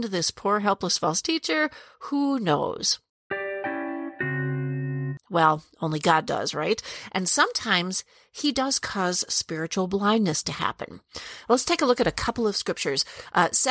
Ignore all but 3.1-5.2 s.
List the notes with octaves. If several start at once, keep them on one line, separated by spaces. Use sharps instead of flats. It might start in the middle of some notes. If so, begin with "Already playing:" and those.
G4 D5
C#4 E4 D5 G5
C#3 C4 F#4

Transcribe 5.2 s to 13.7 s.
Well, only God does, right? And sometimes he does cause spiritual blindness to happen. Let's take a look at a couple of scriptures. Uh,